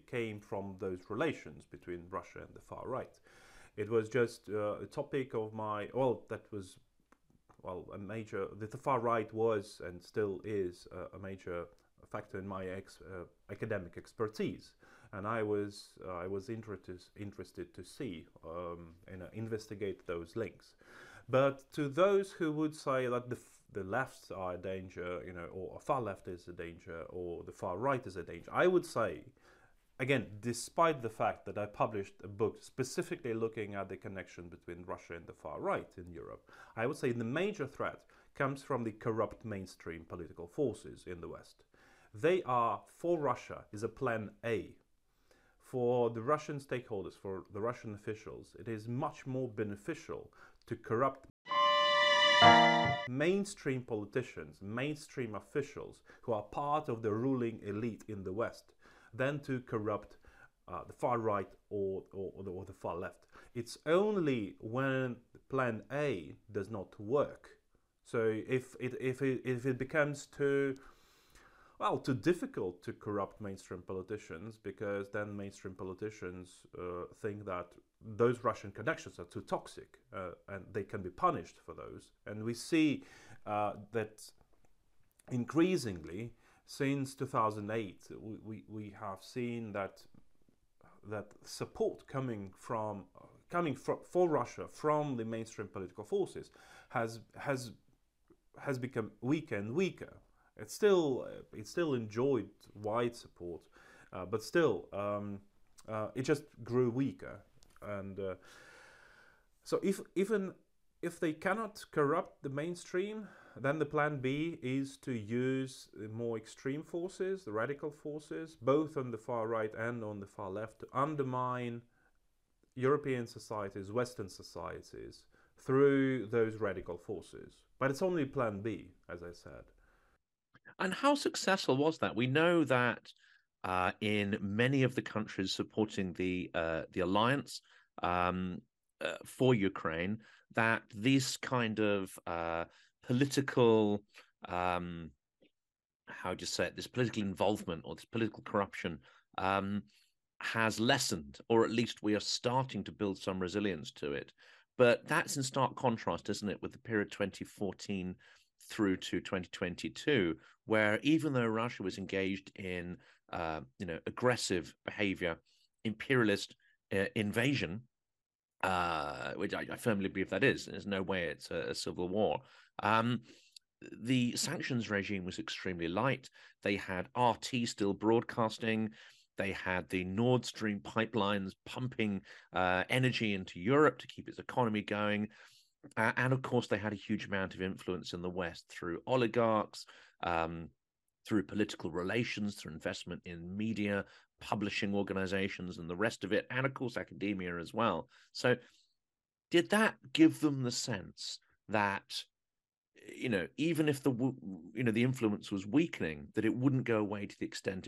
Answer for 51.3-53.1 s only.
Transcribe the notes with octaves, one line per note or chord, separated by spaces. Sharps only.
D5 B5 C6
E3 A#3 F5